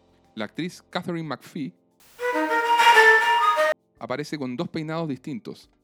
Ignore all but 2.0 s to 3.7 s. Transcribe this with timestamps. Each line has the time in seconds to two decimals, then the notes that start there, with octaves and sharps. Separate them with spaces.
2.19 B4
2.34 D#4
2.48 A#4
2.63 A#5
2.77 A#5
2.94 A4
3.20 A#5
3.40 D#6
3.56 D#5